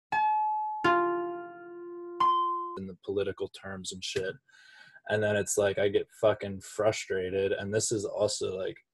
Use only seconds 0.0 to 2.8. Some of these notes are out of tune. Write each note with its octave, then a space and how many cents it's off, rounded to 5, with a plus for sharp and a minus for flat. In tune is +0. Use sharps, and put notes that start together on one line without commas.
A5 -45
F4 -5
C6 -15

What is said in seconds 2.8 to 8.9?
in the political terms and shit. And then it's like I get fucking frustrated. And this is also like,